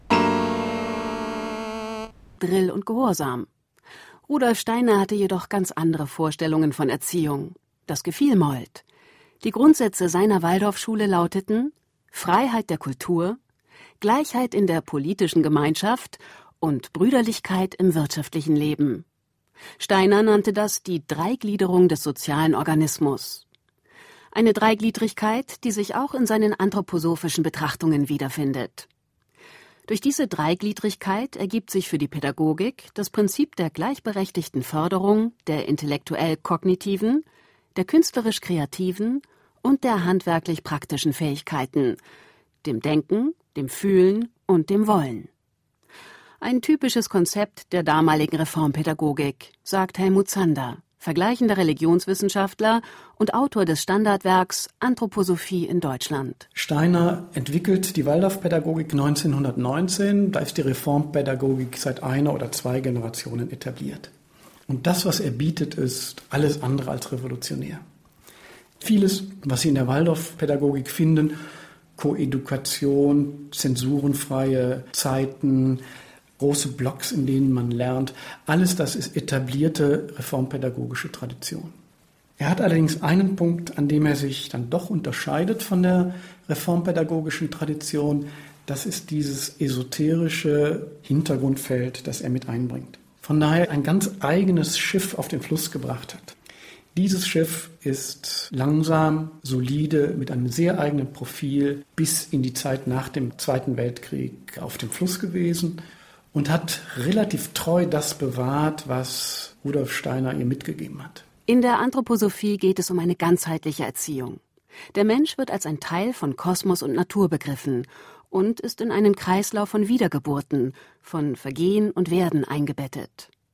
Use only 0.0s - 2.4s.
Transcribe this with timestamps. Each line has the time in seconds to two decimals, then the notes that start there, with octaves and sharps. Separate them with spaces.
0.10 G2 F#3 A3 A#3 A#5 B5 E7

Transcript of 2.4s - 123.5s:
Drill und Gehorsam. Rudolf Steiner hatte jedoch ganz andere Vorstellungen von Erziehung. Das gefiel Molt. Die Grundsätze seiner Waldorfschule lauteten Freiheit der Kultur, Gleichheit in der politischen Gemeinschaft und Brüderlichkeit im wirtschaftlichen Leben. Steiner nannte das die Dreigliederung des sozialen Organismus. Eine Dreigliedrigkeit, die sich auch in seinen anthroposophischen Betrachtungen wiederfindet. Durch diese Dreigliedrigkeit ergibt sich für die Pädagogik das Prinzip der gleichberechtigten Förderung der intellektuell-kognitiven, der künstlerisch-kreativen und der handwerklich-praktischen Fähigkeiten, dem Denken, dem Fühlen und dem Wollen. Ein typisches Konzept der damaligen Reformpädagogik, sagt Helmut Zander vergleichender Religionswissenschaftler und Autor des Standardwerks Anthroposophie in Deutschland. Steiner entwickelt die Waldorfpädagogik 1919, da ist die Reformpädagogik seit einer oder zwei Generationen etabliert. Und das, was er bietet, ist alles andere als revolutionär. Vieles, was Sie in der Waldorfpädagogik finden, Koedukation, zensurenfreie Zeiten, große Blocks, in denen man lernt. Alles das ist etablierte reformpädagogische Tradition. Er hat allerdings einen Punkt, an dem er sich dann doch unterscheidet von der reformpädagogischen Tradition. Das ist dieses esoterische Hintergrundfeld, das er mit einbringt. Von daher ein ganz eigenes Schiff auf den Fluss gebracht hat. Dieses Schiff ist langsam, solide, mit einem sehr eigenen Profil bis in die Zeit nach dem Zweiten Weltkrieg auf dem Fluss gewesen und hat relativ treu das bewahrt, was Rudolf Steiner ihr mitgegeben hat. In der Anthroposophie geht es um eine ganzheitliche Erziehung. Der Mensch wird als ein Teil von Kosmos und Natur begriffen und ist in einen Kreislauf von Wiedergeburten, von Vergehen und Werden eingebettet.